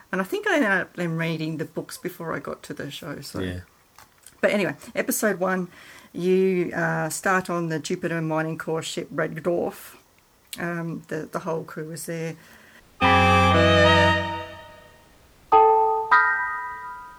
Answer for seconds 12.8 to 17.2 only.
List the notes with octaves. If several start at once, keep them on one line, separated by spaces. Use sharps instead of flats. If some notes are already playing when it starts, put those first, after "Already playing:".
F#2 C4 G#4 B5 D6
E3 D#5
A#5
A4 G5 A5 D#6
B5 D#6 F6 G6 A#6 B6